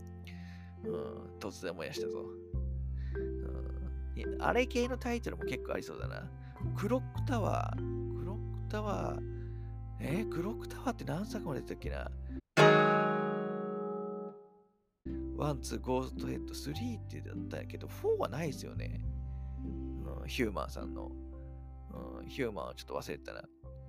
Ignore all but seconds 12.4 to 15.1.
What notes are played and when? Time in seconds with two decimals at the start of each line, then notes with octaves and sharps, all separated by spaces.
12.57 D#3 F#3 G#3 G#4 C#5 A#5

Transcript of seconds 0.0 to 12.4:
うん、突然思い出したぞ。あれ系のタイトルも結構ありそうだな。クロックタワー、クロックタワー、えー、クロックタワーって何作まで出たっけな？